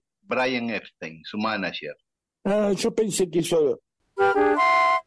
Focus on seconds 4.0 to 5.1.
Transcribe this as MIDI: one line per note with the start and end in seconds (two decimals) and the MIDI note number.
4.18 4.32 67
4.18 4.32 71
4.18 4.32 83
4.18 4.32 89
4.34 4.54 62
4.34 4.54 67
4.34 4.54 68
4.56 4.96 76
4.56 4.96 78
4.56 4.96 84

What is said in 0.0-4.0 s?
Brian Epstein, su manager. Ah, yo pensé que eso